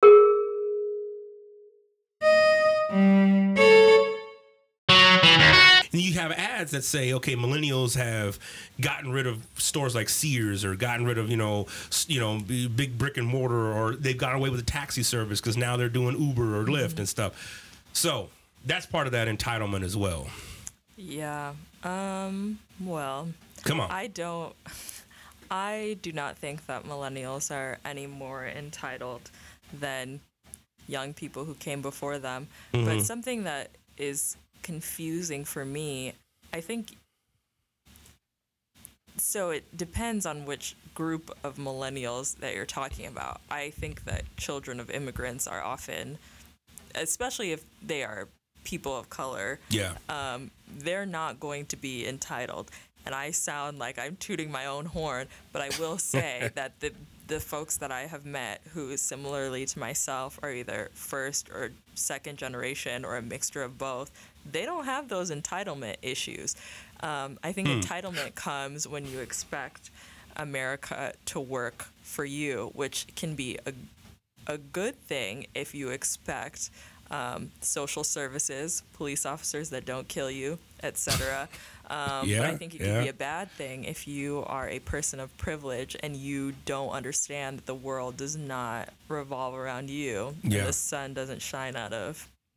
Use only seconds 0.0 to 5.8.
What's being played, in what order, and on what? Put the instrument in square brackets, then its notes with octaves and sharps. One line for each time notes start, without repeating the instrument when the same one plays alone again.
[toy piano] G#4 A#4
[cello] D#5
G3
A4 C#5
[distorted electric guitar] F#3
E3
D#2
F#4